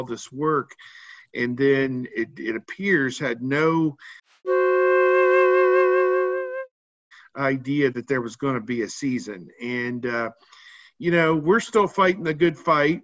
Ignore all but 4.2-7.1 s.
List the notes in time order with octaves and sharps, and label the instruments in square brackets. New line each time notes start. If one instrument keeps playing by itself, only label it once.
[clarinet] F#4 [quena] C5